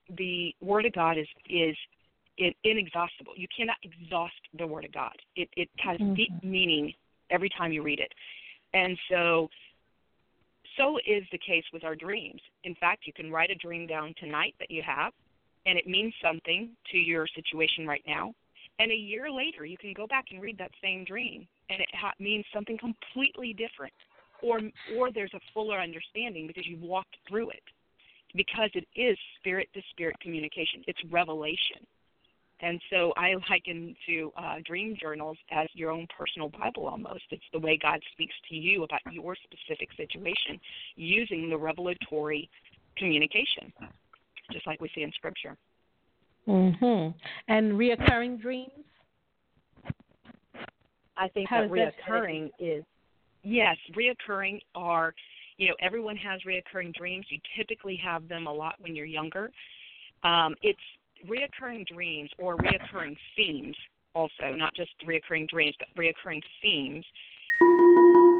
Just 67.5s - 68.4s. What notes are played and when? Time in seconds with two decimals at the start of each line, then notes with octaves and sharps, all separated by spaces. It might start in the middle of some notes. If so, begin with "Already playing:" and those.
Already playing: A#6
67.61 F4
67.79 F4
67.97 F4
68.15 F4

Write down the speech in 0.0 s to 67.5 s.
the Word of God is is in, inexhaustible. You cannot exhaust the Word of God. It it has Mhm. deep meaning every time you read it, and so so is the case with our dreams. In fact, you can write a dream down tonight that you have, and it means something to your situation right now. And a year later, you can go back and read that same dream, and it ha- means something completely different, or or there's a fuller understanding because you've walked through it, because it is spirit to spirit communication. It's revelation, and so I liken to uh, dream journals as your own personal Bible almost. It's the way God speaks to you about your specific situation using the revelatory communication just like we see in Scripture. Mm-hmm. And reoccurring dreams. I think How that does that fit? reoccurring is yes, reoccurring are you know everyone has reoccurring dreams. You typically have them a lot when you're younger. Um, it's reoccurring dreams or reoccurring themes also, not just reoccurring dreams, but reoccurring themes